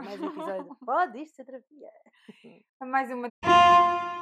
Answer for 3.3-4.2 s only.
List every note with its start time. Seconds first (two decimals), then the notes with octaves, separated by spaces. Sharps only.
3.44 F4